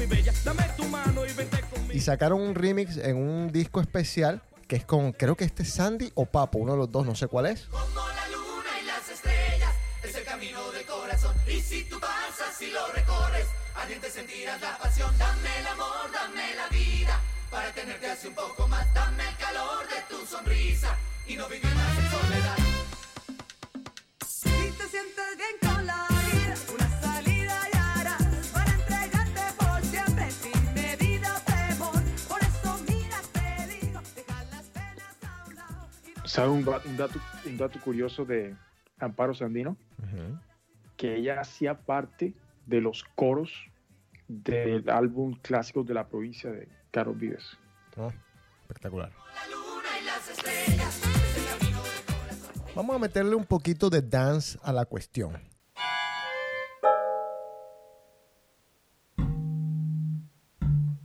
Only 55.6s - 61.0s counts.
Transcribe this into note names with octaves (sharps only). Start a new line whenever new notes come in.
F5 F#5 G#5 B5 D6 F#6
C5 D5 C6
A4 C5 D5 D#5 G#5 E6
D#3 C4
D3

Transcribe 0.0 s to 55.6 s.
Y sacaron un remix en un disco especial que es con, creo que este es Sandy o Papo, uno de los dos, no sé cuál es. Como la luna y las estrellas, es el camino del corazón. Y si tú pasas y lo recorres, ardiente sentirás la pasión. Dame el amor, dame la vida, para tenerte así un poco más. Dame el calor de tu sonrisa y no vivir más en soledad. Si te sientes bien ¿Sabe un, dato, un dato curioso de Amparo Sandino? Que ella hacía parte de los coros del álbum Clásicos de la Provincia de Carlos Vives. Oh, espectacular. Vamos a meterle un poquito de dance a la cuestión.